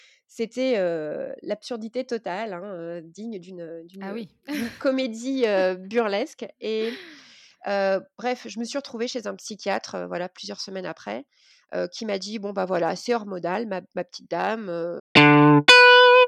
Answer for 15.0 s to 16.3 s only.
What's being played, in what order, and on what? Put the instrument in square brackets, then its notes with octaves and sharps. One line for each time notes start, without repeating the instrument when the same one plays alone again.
[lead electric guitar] D3
B4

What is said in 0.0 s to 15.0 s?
C'était euh, l'absurdité totale, hein, euh, digne d'une ah oui. comédie euh, burlesque. Et bref, je me suis retrouvée chez un psychiatre, voilà, plusieurs semaines après, qui m'a dit bon bah voilà, c'est hormonal, ma, petite dame,